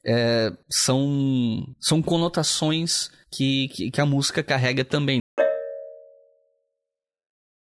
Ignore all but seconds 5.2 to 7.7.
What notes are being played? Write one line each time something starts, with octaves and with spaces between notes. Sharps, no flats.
A#4 C#5 D#5 E5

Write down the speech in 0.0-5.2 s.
é, são, são conotações que, que, que, a música carrega também,